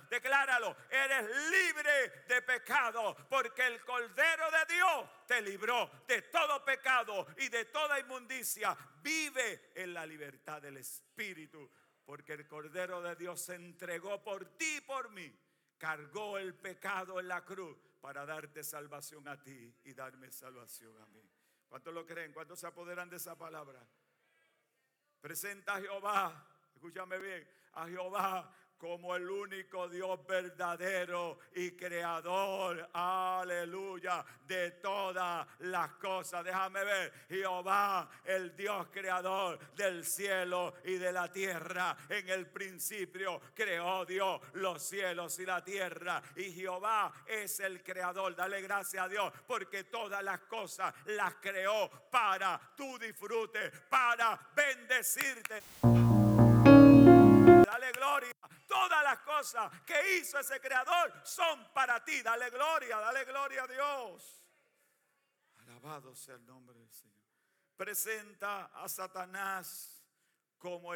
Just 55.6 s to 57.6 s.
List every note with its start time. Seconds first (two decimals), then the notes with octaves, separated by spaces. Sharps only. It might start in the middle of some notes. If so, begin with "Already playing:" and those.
55.83 A#1
56.10 G#2
56.38 A#1
56.65 D#3 C#4
56.93 A#1
57.06 F4
57.20 G#2
57.47 F4